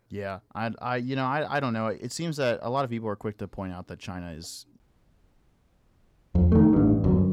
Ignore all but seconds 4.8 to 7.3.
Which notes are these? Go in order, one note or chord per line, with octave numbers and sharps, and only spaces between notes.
F2
D#3 A3
A1 G2
G1 F#2